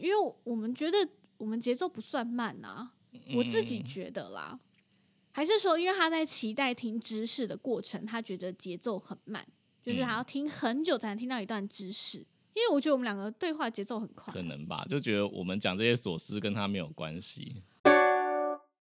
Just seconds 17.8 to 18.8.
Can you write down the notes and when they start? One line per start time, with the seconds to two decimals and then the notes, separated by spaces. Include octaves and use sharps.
17.85 D4 F#4 C#5 D5 F#5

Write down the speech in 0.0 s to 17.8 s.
因为我们觉得我们节奏不算慢啊，我自己觉得啦。还是说，因为他在期待听知识的过程，他觉得节奏很慢，就是他要听很久才能听到一段知识。因为我觉得我们两个对话节奏很快可能吧，就觉得我们讲这些琐事跟他没有关系。